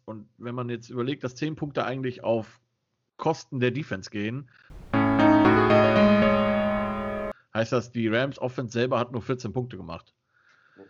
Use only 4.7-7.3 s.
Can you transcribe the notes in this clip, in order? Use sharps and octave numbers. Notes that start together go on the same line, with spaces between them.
A2 C#4
A2 D#4
A2 F#4
G#4
A2 D#5
C#5
G#3 D#5
G#3 C#5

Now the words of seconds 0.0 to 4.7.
Und wenn man jetzt überlegt, dass zehn Punkte eigentlich auf Kosten der Defense gehen,